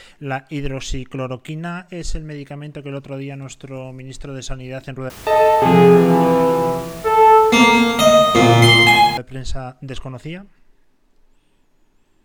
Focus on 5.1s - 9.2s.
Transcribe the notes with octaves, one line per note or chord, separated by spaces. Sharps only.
A4 D#5 A5
C3 F3 G#4
E3
A4
A#3
D#5
A#2
C6
G#5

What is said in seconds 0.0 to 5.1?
¿La hidroxicloroquina es el medicamento que el otro día nuestro ministro de Sanidad en rueda